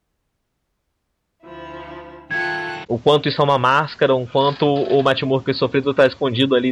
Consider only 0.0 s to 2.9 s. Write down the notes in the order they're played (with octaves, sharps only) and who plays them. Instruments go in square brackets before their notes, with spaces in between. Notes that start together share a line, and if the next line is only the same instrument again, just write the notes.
[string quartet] D2 F3 E4
[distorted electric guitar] D#3 A3 [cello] F4 A4 [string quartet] G5 F#6 [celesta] G#6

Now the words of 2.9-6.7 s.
O quanto isso é uma máscara, o quanto o Matt Murphy sofrido tá escondido ali